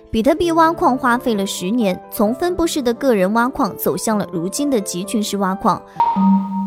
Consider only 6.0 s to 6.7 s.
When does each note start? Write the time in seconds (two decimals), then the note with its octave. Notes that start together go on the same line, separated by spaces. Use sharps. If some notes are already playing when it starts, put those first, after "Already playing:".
Already playing: A#5
6.16 G3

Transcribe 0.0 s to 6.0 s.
比特币挖矿花费了十年，从分布式的个人挖矿走向了如今的集群式挖矿，